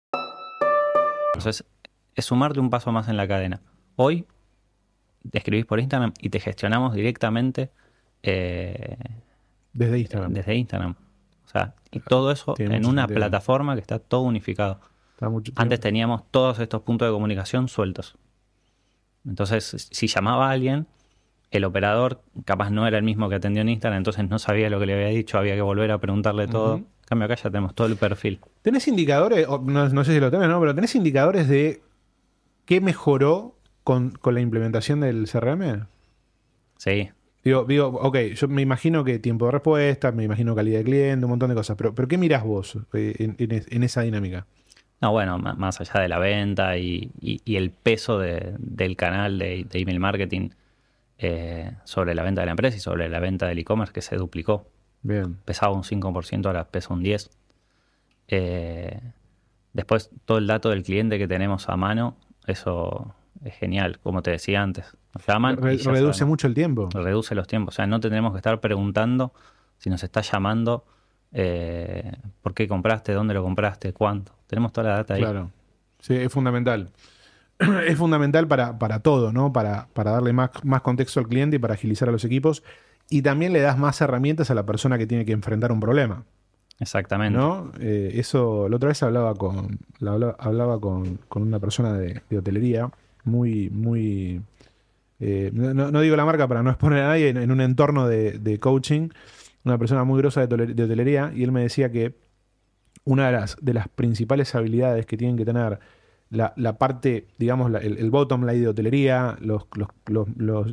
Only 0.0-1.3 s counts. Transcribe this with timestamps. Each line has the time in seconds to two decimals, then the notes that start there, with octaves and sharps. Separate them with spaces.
0.13 E6
0.61 D5
0.95 D5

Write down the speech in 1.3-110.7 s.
Entonces es sumarte un paso más en la cadena. Hoy te escribís por Instagram y te gestionamos directamente eh, Desde Instagram. desde Instagram. O sea, y todo eso Tiene en una sentido. plataforma que está todo unificado. Está mucho Antes teníamos todos estos puntos de comunicación sueltos. Entonces, si llamaba a alguien, el operador capaz no era el mismo que atendió en Instagram, entonces no sabía lo que le había dicho, había que volver a preguntarle todo. En cambio, acá ya tenemos todo el perfil. ¿Tenés indicadores, o no, no sé si lo tenés, ¿no? Pero ¿tenés indicadores de qué mejoró con, con la implementación del CRM? Sí, Digo, digo, ok, yo me imagino que tiempo de respuesta, me imagino calidad de cliente, un montón de cosas, pero, pero ¿qué mirás vos eh, en, en es- en esa dinámica? No, bueno, más allá de la venta y, y- y el peso de- del canal de, de email marketing eh, sobre la venta de la empresa y sobre la venta del e-commerce que se duplicó. Bien. Pesaba un 5%, ahora pesa un 10%. Eh, después, todo el dato del cliente que tenemos a mano, eso es genial, como te decía antes. Nos llaman Re- reduce mucho el tiempo. reduce los tiempos. O sea, no tendremos que estar preguntando si nos está llamando eh, por qué compraste, dónde lo compraste, cuánto. Tenemos toda la data ahí. Claro. Sí, es fundamental. es fundamental para, para todo, ¿no? Para, para darle más, más contexto al cliente y para agilizar a los equipos. Y también le das más herramientas a la persona que tiene que enfrentar un problema. Exactamente. ¿No? Eh, eso, la otra vez hablaba con, la habla- hablaba con, con una persona de, de hotelería, muy, muy. eh, no, no- digo la marca para no exponer a nadie, en, en un entorno de, de coaching, una persona muy grosa de, de hotelería, y él me decía que una de las, de las principales habilidades que tienen que tener la, la parte, digamos, la- el, el bottom line de hotelería, los, los- los- los-